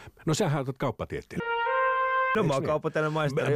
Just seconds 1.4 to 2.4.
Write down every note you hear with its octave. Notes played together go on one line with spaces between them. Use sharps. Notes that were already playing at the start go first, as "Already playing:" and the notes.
Already playing: A#4
C5